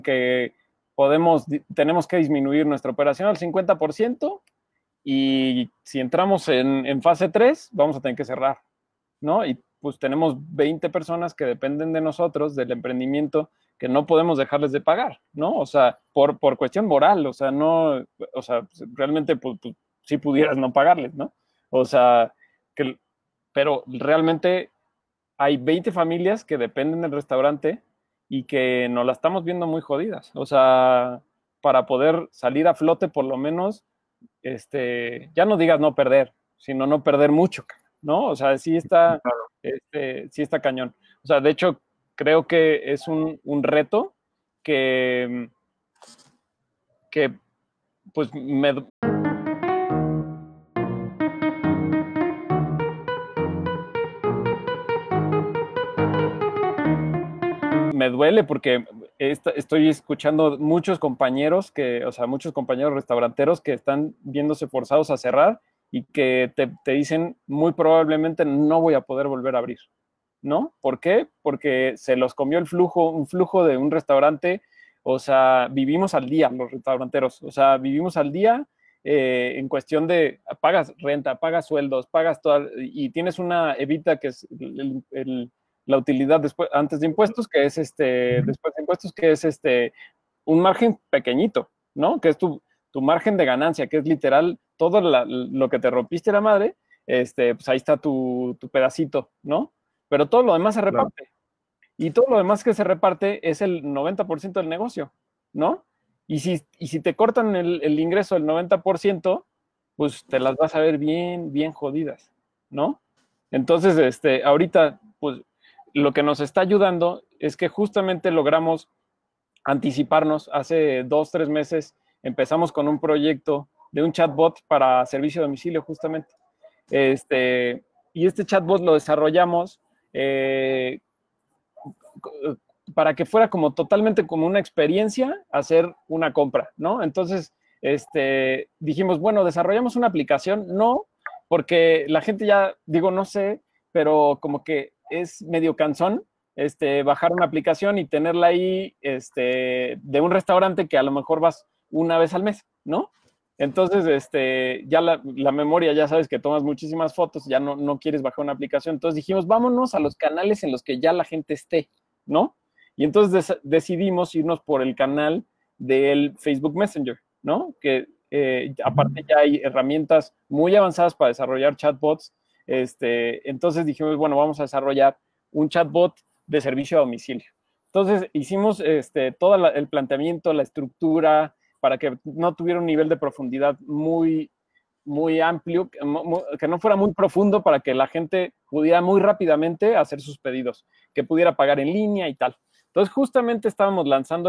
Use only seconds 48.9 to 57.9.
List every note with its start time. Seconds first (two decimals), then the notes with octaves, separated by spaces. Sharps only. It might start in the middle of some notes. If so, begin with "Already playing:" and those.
49.03 G#1 G#2 D#3 A#3
49.25 D4
49.46 D#4
49.63 F4
49.68 F#4
49.90 D#2 D#3
50.76 B1 A#2 F4
51.20 D#4
51.42 D#4
51.63 G#1 F#2 D#3 D#4
51.92 D#4
52.16 D#4
52.21 F4
52.50 D#2 D3 F#4
52.80 A#4
53.08 B4
53.37 F2 D#3 A#4
53.66 B4
53.95 A#4
54.24 B1 A#2 G#4
54.46 A#4
54.67 B4
54.89 A#4
55.11 G#1 G#2 D#3 F#4
55.32 G#4
55.55 A#4
55.76 B4
55.97 G#1 G#2 D#3 A#4
56.14 B4
56.19 A#4
56.41 G#4
56.56 G#4
56.63 F#4
56.78 D4
56.85 D#2 D#3 D#4
57.14 F4
57.42 F4
57.63 D4
57.71 D3 D#4